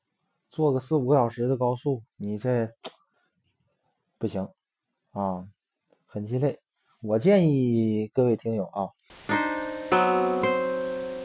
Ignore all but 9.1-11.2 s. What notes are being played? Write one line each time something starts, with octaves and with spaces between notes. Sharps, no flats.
D4 D#4 C5
F#3 B3 C4
C5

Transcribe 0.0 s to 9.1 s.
坐个四五个小时的高速，你这不行啊，很鸡肋。我建议各位听友啊，